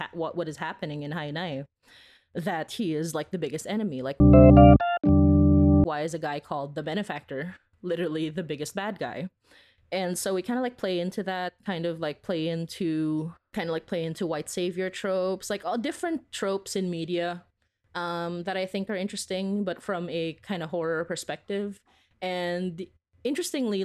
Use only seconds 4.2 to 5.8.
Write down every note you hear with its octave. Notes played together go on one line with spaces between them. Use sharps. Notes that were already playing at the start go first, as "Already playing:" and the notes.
Already playing: D2 C3 G3 D4
C5 E5
D5 F5
F5 A5
E2 D3 G3 D4